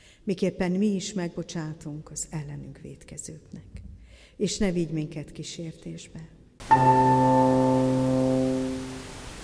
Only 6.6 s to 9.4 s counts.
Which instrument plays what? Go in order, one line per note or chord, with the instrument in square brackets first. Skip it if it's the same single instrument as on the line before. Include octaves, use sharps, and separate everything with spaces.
[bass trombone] C3 [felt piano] A5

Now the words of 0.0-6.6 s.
miképpen mi is megbocsátunk az ellenünk védkezőknek. És ne vigy minket kísértésbe,